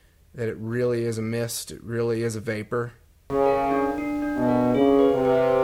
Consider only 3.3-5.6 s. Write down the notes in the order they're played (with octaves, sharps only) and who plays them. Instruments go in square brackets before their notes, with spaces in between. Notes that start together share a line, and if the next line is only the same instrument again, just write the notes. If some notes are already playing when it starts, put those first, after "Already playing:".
Already playing: [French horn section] C#3
[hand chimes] A#4
D4
D4
D4
[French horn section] B2
[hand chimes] A#4
[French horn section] C#3 [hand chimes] G#4
[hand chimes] B4
[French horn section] C3
[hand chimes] B4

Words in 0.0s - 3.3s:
that it really is a mist. It really is a vapor.